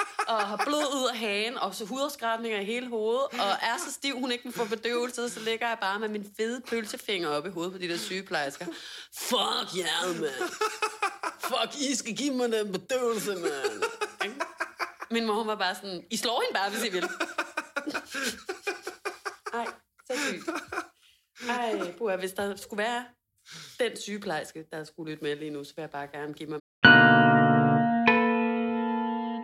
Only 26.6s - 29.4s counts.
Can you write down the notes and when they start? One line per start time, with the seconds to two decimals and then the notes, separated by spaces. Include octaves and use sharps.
26.85 B2 D3 A#3 D#4 F#6
28.07 A4 B4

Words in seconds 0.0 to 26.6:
og har blod ud af hagen, og så hudafskrabninger i hele hovedet, og er så stiv, hun ikke kan få bedøvelse, så ligger jeg bare med min fede pølsefinger op i hovedet på de der sygeplejersker. Fuck jer, yeah, mand. Fuck, I skal give mig den bedøvelse, mand. Min mor hun var bare sådan, I slår hende bare, hvis I vil. Ej, så sygt. Ej, buha, hvis der skulle være den sygeplejerske, der skulle lytte med lige nu, så vil jeg bare gerne give mig